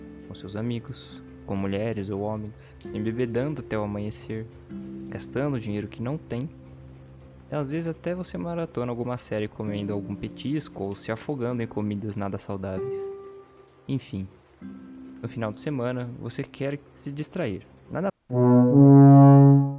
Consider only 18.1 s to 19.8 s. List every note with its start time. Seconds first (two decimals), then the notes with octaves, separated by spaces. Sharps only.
18.32 B2
18.72 C#3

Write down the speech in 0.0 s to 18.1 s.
com seus amigos, com mulheres ou homens, embebedando até o amanhecer, gastando dinheiro que não tem. E às vezes até você maratona alguma série comendo algum petisco ou se afogando em comidas nada saudáveis. Enfim, no final de semana você quer se distrair, nada